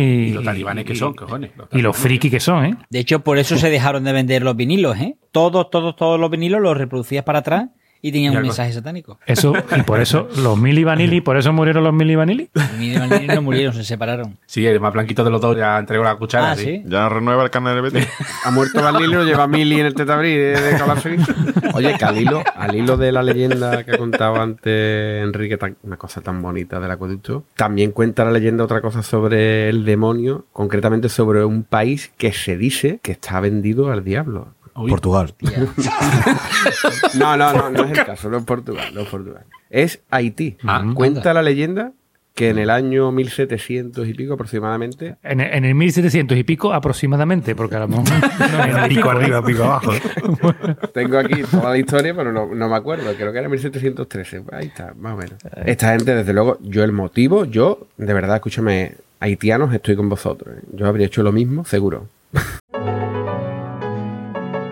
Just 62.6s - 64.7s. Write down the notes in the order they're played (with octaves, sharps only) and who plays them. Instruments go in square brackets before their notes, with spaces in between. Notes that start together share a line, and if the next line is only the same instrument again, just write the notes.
[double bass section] G#2 G#3 B3 [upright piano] A4 C#5
[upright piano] F#4 A4
F#4 A4
G#4 B4
[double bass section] B2 F#3 C#4 [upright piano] B4 D5
[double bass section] A2 G#3 B3 [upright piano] G#4 B4
[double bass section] C#3 F#3 B3 [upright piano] A4 C#5
[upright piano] A4 C#5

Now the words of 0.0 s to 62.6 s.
Y los talibanes que son, cojones. Los Y los friki que son, ¿eh? De hecho, por eso se dejaron de vender los vinilos, ¿eh? Todos, todos, todos los vinilos los reproducías para atrás y tenían Y un mensaje satánico. Eso, y por eso los Mili Vanilli, por eso murieron los Mili Vanilli. Y Miguel Martínez no murieron, se separaron. Sí, el más blanquito de los dos ya entregó la cuchara. Ah, sí. ¿Ya renueva el canal de Betis? Ha muerto Balilo, lleva Mili en el tetabrí de, de Calafrí. Oye, que al hilo, al hilo de la leyenda que contaba antes Enrique, tan- una cosa tan bonita del acueducto, también cuenta la leyenda otra cosa sobre el demonio, concretamente sobre un país que se dice que está vendido al diablo. Uy, Portugal. No, no, no, no es el caso, no es Portugal, no es Portugal. Es Haití. Ah, Cuenta la leyenda que en el año 1700 y pico aproximadamente En, en el 1700 y pico aproximadamente, porque a lo mejor... no, no, no, Pico ¿eh? arriba, pico abajo. Tengo aquí toda la historia, pero no, no me acuerdo. Creo que era 1713. Pues ahí está, más o menos. Esta gente, desde luego, yo el motivo, yo, de verdad, escúchame, haitianos, estoy con vosotros. ¿eh? Yo habría hecho lo mismo, seguro.